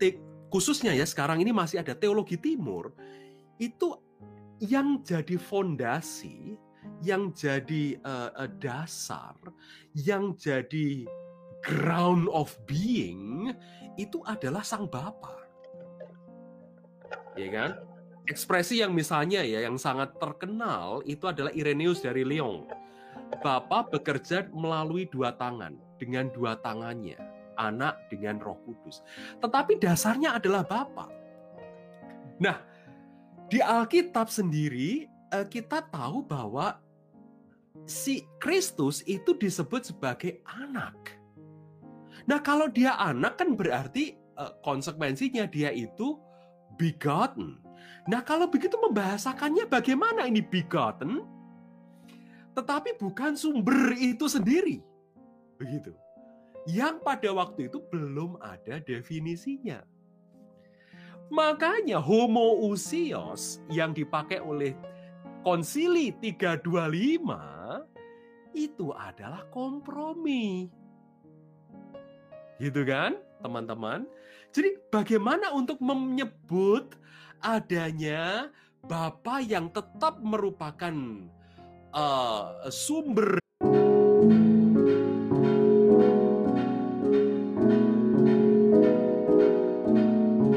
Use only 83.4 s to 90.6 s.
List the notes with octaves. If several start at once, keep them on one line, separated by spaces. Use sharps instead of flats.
C#3 G#3 D#4 F#4
A2 E3 A3
A2 F#3 C#4 G#4
C#3 F#3 A3
G#3 B3 D#4 F#4
B2 F#3 C#4 F#4
G#3 C#4 G#4
B2 A3 E4 G#4
C#3 F#3 A3 C#4
F#3 B3 D#4 G#4
F#3 B3 D#4 G#4
B2 A3 D#4 F#4
C#3 G#3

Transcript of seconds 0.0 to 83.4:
te, khususnya ya sekarang ini masih ada teologi timur itu yang jadi fondasi, yang jadi uh, dasar, yang jadi ground of being itu adalah sang bapa ya kan? Ekspresi yang misalnya ya yang sangat terkenal itu adalah Irenaeus dari Lyon. Bapa bekerja melalui dua tangan dengan dua tangannya, anak dengan Roh Kudus. Tetapi dasarnya adalah Bapa. Nah, di Alkitab sendiri uh, kita tahu bahwa si Kristus itu disebut sebagai anak. Nah, kalau dia anak kan berarti uh, konsekuensinya dia itu begotten. Nah, kalau begitu membahasakannya bagaimana ini begotten? Tetapi bukan sumber itu sendiri. Begitu. Yang pada waktu itu belum ada definisinya. Makanya homoousios yang dipakai oleh konsili 325 itu adalah kompromi. Gitu kan, teman-teman? Jadi bagaimana untuk menyebut adanya Bapa yang tetap merupakan uh, sumber